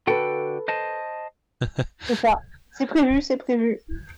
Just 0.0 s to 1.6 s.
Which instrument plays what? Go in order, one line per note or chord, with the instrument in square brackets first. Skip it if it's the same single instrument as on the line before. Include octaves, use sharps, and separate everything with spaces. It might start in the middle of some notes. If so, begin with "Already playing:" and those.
[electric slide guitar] D3 F#4 G5 [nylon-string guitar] A4 B4
[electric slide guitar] C5 D#5 A5